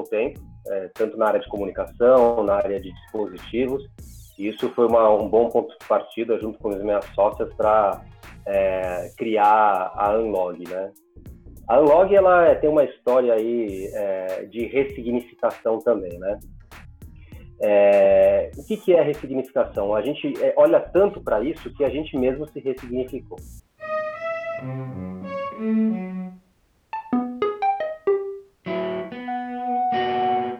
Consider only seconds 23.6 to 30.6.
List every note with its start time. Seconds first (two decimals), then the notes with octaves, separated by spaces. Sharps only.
23.81 D#5
24.16 E5
24.60 C3
24.93 F#2
25.24 C#5
25.56 A3
25.91 F#3
26.93 A5
27.13 B3
27.42 G#4
27.62 G5
27.80 D#5
28.07 G4
28.66 F#3 E4
29.12 B3
29.28 F#5
29.92 A#3 B3 F#4